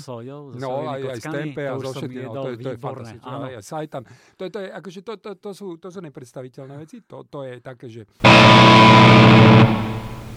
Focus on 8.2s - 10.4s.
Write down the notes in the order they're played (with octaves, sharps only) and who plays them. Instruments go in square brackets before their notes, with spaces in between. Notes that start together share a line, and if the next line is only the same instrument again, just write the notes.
[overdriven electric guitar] B1 A2